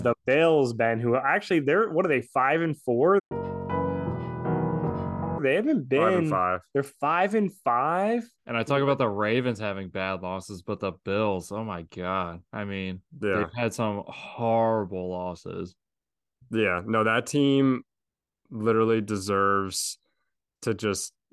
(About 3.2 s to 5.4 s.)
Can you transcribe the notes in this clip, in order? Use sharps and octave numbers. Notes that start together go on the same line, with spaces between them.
F#1 A#4
F#2 E3 B4
E1
E2 D#3 F#3
F#1
E3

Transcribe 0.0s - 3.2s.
the Bills, Ben, who actually they're what are they five and four?